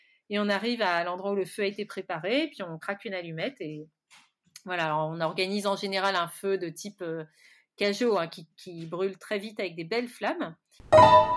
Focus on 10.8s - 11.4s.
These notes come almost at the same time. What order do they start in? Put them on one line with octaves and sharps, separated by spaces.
D#5 B5 A5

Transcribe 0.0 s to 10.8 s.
Et on arrive à l'endroit où le feu a été préparé, puis on craque une allumette et voilà, on organise en général un feu de type cajot hein, qui, qui, brûle très vite avec des belles flammes.